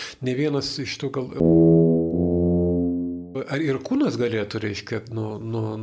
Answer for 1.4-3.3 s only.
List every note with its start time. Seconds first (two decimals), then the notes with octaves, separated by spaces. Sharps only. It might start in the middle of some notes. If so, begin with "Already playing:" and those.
Already playing: E2
2.12 F2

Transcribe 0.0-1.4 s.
ne vienas iš tų gal...